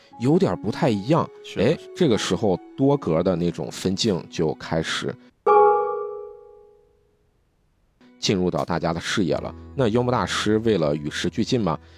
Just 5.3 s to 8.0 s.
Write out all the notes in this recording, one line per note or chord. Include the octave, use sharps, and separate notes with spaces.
G#4 A#4 B4 G#5 C#6 D6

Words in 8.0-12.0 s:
进入到大家的视野了。那幽默大师为了与时俱进嘛，